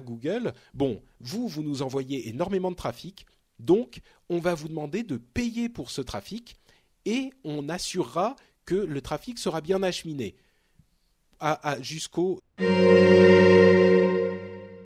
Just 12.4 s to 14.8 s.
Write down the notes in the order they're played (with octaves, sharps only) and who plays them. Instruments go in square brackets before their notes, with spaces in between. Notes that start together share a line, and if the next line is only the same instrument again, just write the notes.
[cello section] G2 A#4 C5 [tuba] F#3